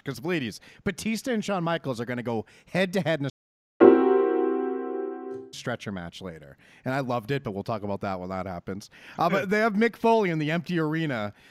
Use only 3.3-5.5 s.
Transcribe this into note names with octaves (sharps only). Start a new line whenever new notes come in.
C4 E4 F#4 G4 A#4